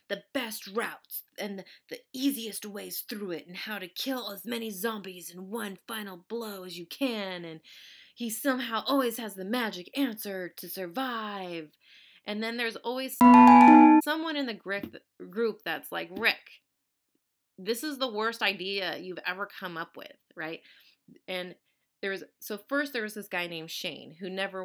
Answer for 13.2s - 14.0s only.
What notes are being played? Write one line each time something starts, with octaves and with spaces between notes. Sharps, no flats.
B3 B5
A5
G#5
A5
D#4